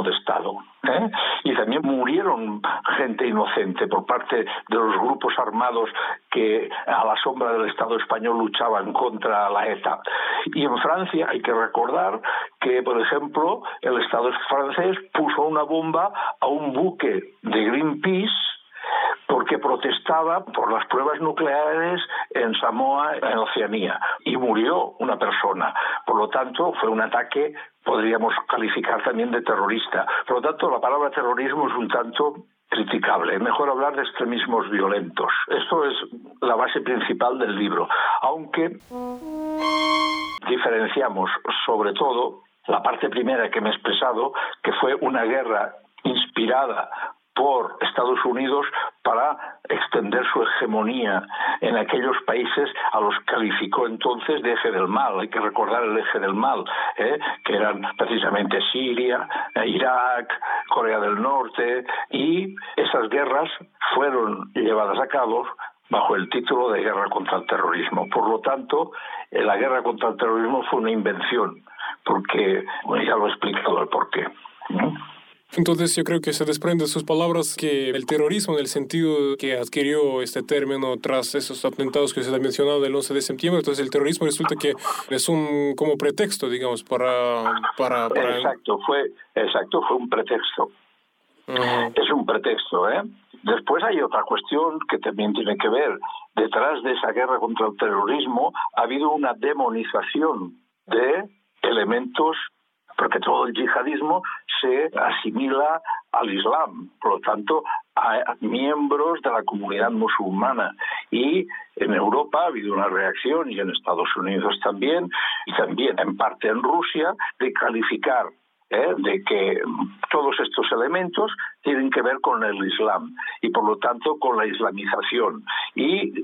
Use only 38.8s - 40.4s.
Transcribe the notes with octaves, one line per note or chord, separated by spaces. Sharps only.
B3
D#4
C6 C#6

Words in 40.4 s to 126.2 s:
diferenciamos sobre todo la parte primera que me he expresado, que fue una guerra inspirada por Estados Unidos para extender su hegemonía en aquellos países a los que calificó entonces de eje del mal. Hay que recordar el eje del mal, ¿eh? que eran precisamente Siria, Irak, Corea del Norte, y esas guerras fueron llevadas a cabo bajo el título de guerra contra el terrorismo. Por lo tanto, la guerra contra el terrorismo fue una invención, porque ya lo he explicado el porqué. Entonces yo creo que se desprende de sus palabras que el terrorismo en el sentido que adquirió este término tras esos atentados que se ha mencionado del 11 de septiembre, entonces el terrorismo resulta que es un como pretexto, digamos, para... para, Exacto, fue, exacto, fue un pretexto. Es un pretexto, ¿eh? Después hay otra cuestión que también tiene que ver. Detrás de esa guerra contra el terrorismo ha habido una demonización de elementos, porque todo el yihadismo se asimila al Islam, por lo tanto, a miembros de la comunidad musulmana. Y en Europa ha habido una reacción, y en Estados Unidos también, y también en parte en Rusia, de calificar ¿eh? de que todos estos elementos tienen que ver con el Islam y por lo tanto con la islamización y